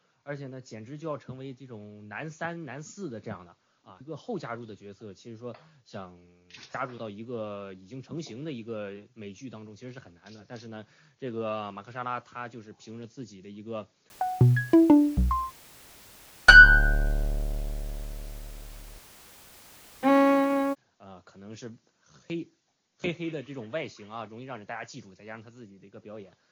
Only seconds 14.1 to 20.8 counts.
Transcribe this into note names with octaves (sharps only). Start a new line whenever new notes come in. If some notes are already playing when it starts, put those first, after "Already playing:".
F#5
B2
G#6
E4
D4
B1
C6
D1 F#6 G6
C#4